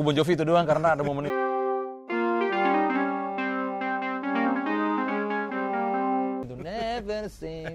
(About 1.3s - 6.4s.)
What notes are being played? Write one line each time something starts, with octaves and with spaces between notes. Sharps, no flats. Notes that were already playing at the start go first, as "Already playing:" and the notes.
Already playing: C4 G4
A#3 F4
G4
G3 F4
C#4
D#4
C4
G3 C#4
C4
C4
C4
G3 C#4
A#3
C4
C#4
G#3 D#4
C4
G#3 C#4
C#4
G3 C4
A#3
C4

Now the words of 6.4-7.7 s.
itu. Never say